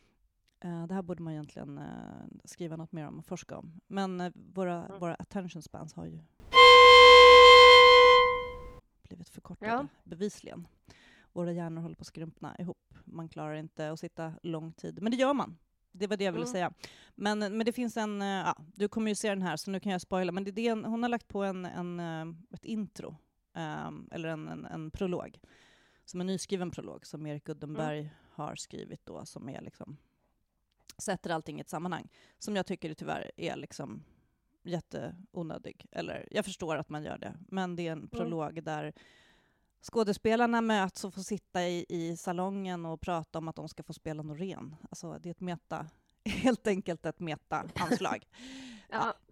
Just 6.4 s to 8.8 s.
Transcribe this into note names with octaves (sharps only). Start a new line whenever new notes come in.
B4 C6